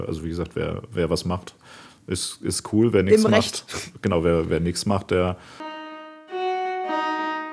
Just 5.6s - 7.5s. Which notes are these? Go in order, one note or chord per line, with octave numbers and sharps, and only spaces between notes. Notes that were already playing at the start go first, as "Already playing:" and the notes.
Already playing: D#4
F#4
D#4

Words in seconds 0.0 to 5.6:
Also wie gesagt, wer, wer was macht, ist, ist cool. Wer nichts macht, genau, wer, wer nichts macht, der